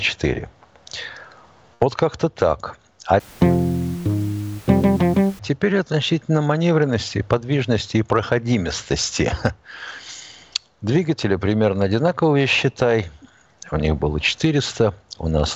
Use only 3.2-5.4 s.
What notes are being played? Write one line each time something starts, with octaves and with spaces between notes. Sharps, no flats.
F2 C3 F3
G#2
F2 C3 G3
G3
F3
G3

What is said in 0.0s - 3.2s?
4. Вот как-то так. А